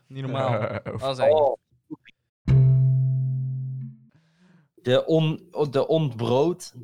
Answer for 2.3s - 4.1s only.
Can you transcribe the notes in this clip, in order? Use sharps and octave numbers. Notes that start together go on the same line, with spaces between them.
C3 A3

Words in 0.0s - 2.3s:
Niet normaal. Dat is eng. Oh.